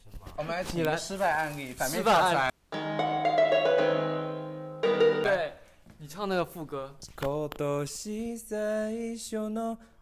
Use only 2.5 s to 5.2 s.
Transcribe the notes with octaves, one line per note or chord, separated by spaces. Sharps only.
D#3 G#3
F#5
F5
E5
C#5
B4
D#3 G#3 C4
D#3 G3 B3 A#4
A#4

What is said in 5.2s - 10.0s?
对，你唱那个副歌，今年最初の